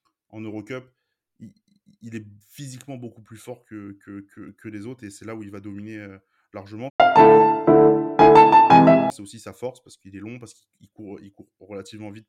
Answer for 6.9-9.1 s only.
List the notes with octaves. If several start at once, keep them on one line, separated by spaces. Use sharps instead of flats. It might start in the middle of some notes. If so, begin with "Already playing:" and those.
F5
D3 A3 E4 A5
D3 A3 E4
D3 A3 E4 G#5
A5
A5
C3 E3 G#3 G#5
E5